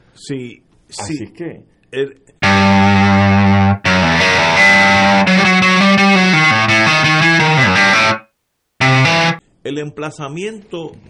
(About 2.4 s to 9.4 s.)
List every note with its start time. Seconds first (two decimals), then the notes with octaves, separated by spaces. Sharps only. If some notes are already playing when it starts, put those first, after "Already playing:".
2.43 G2
3.85 F#2
4.03 E2
4.20 F#2
4.38 E2
4.56 G2
5.27 F#3
5.37 G3
5.45 F#3
5.62 F#3
5.81 G3
5.98 G3
6.15 F#3
6.33 D#3
6.51 A2
6.69 A2
6.86 D#3
7.04 D#3
7.22 E3
7.40 D#3
7.57 C3
7.67 F#2
7.75 G2
7.93 A2
8.81 C3
9.05 E3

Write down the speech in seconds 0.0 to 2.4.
Sí, sí. Así que el,